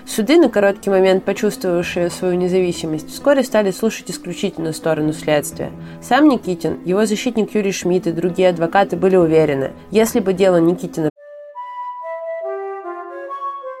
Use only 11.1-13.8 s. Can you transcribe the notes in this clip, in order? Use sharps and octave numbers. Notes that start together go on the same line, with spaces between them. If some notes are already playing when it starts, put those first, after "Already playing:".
D5
B5
E5
E5
G4
F4
C#5
C#6
C5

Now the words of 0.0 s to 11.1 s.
Суды, на короткий момент почувствовавшие свою независимость, вскоре стали слушать исключительно сторону следствия. Сам Никитин, его защитник Юрий Шмидт и другие адвокаты были уверены, если бы дело Никитина